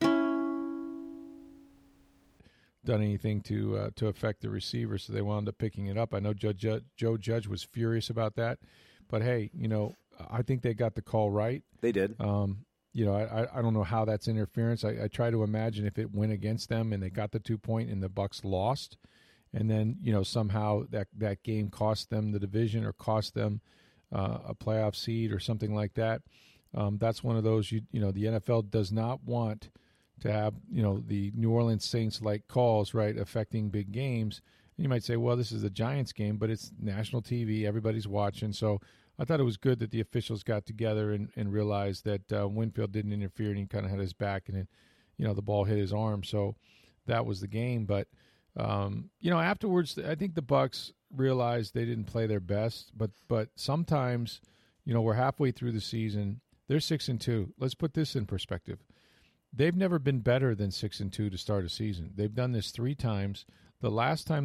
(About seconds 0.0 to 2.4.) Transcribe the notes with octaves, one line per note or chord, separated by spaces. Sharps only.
C#4 E4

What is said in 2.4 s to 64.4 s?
done anything to uh, to affect the receiver, so they wound up picking it up. I know Joe, Joe Judge was furious about that, but hey, you know I think they got the call right. They did. Um, you know, I, I don't know how that's interference. I, I try to imagine if it went against them and they got the two point and the Bucks lost, and then you know somehow that that game cost them the division or cost them uh, a playoff seed or something like that. Um, that's one of those you you know the NFL does not want to have you know the New Orleans Saints like calls right affecting big games. And you might say, well, this is a Giants game, but it's national TV, everybody's watching, so I thought it was good that the officials got together and, and realized that uh, Winfield didn't interfere and he kind of had his back and, it, you know, the ball hit his arm. So that was the game. But, um, you know, afterwards, I think the Bucks realized they didn't play their best. But but sometimes, you know, we're halfway through the season. They're six and two. Let's put this in perspective. They've never been better than six and two to start a season. They've done this three times. The last time